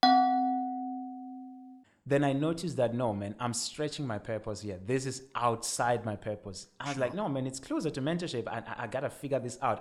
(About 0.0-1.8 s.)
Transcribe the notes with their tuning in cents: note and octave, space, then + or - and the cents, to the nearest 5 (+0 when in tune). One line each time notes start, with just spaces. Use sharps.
C4 -10 F#5 +0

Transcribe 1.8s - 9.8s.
Then I noticed that no, man, I'm stretching my purpose here. This is outside my purpose. I was like, no, man, it's closer to mentorship. I, I, I gotta figure this out.